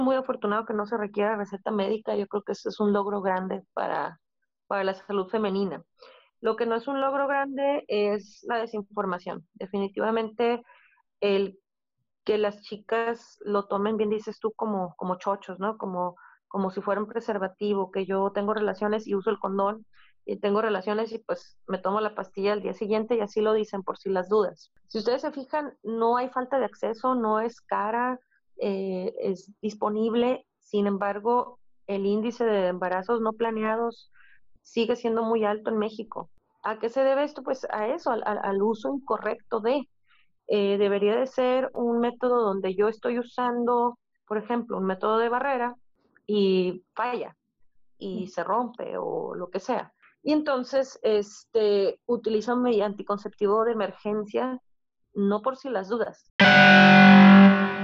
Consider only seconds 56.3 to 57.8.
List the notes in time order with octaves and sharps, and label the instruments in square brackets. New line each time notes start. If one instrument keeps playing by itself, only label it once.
[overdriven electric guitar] G3 F#5